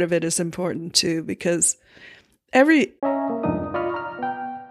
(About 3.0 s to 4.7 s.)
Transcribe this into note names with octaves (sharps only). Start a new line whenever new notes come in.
C#4 D#5 E5 A#5
A#3
C2 F2 G#2 D4 D#4 D#6
F4 D5 D#5 B5 C#6 F6
A#5 F6
B3 G5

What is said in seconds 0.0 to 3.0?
of it is important too, because every,